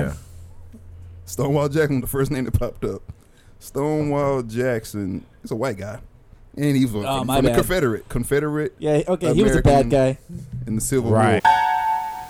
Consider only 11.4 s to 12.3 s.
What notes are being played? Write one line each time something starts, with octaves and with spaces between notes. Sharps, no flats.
F#5 A5 A#5 G6 G#6